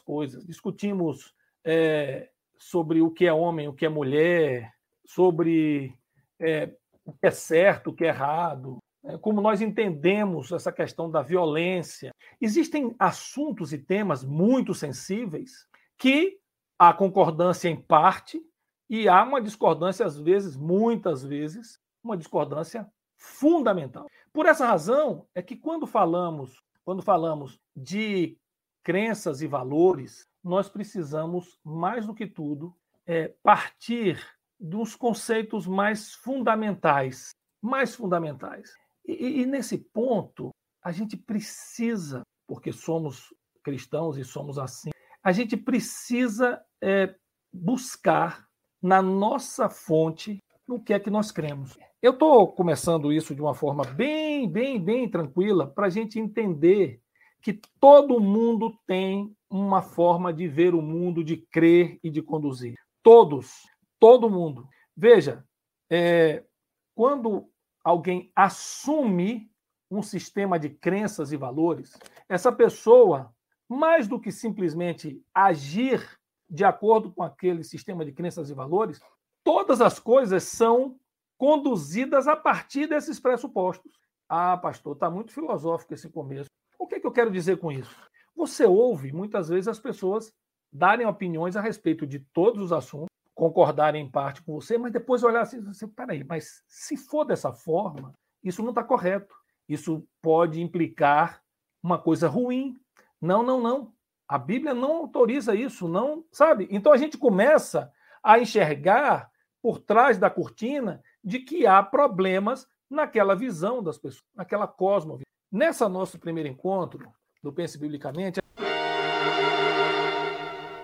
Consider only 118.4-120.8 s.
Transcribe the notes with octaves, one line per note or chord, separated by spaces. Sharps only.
D#3 G4 G#4 F5 F#5 A#5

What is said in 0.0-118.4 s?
coisas, discutimos é, sobre o que é homem, o que é mulher, sobre é, o que é certo, o que é errado, como nós entendemos essa questão da violência. Existem assuntos e temas muito sensíveis que há concordância em parte, e há uma discordância, às vezes, muitas vezes, uma discordância fundamental. Por essa razão é que quando falamos, quando falamos de crenças e valores, nós precisamos, mais do que tudo, é, partir dos conceitos mais fundamentais, mais fundamentais. E, e nesse ponto, a gente precisa, porque somos cristãos e somos assim, a gente precisa é, buscar na nossa fonte no que é que nós cremos. Eu estou começando isso de uma forma bem, bem, bem tranquila para a gente entender que todo mundo tem uma forma de ver o mundo, de crer e de conduzir. Todos, todo mundo. Veja, é, quando alguém assume um sistema de crenças e valores, essa pessoa, mais do que simplesmente agir de acordo com aquele sistema de crenças e valores, todas as coisas são conduzidas a partir desses pressupostos. Ah, pastor, está muito filosófico esse começo. O que, é que eu quero dizer com isso? Você ouve muitas vezes as pessoas darem opiniões a respeito de todos os assuntos, concordarem em parte com você, mas depois olhar assim, assim peraí, mas se for dessa forma, isso não está correto. Isso pode implicar uma coisa ruim. Não, não, não. A Bíblia não autoriza isso, não, sabe? Então a gente começa a enxergar por trás da cortina de que há problemas naquela visão das pessoas, naquela cosmovisão. Nessa nosso primeiro encontro, do Pense Biblicamente,